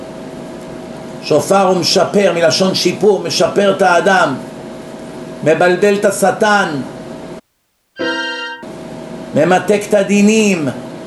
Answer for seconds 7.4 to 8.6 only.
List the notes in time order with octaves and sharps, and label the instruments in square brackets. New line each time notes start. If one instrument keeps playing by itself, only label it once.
[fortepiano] C4 E4 B4 [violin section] A#5 F6 G6